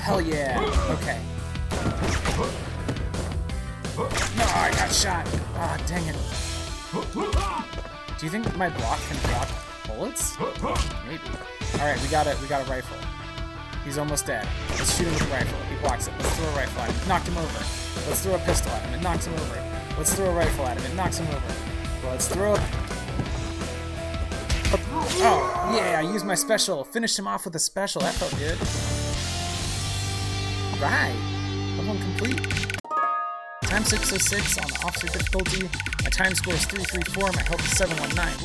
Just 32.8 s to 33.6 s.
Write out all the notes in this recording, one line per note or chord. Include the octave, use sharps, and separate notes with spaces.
A#5
D#5
C#5
F5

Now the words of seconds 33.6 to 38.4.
Time 606 on the officer difficulty. My time score is 334. My health is 719.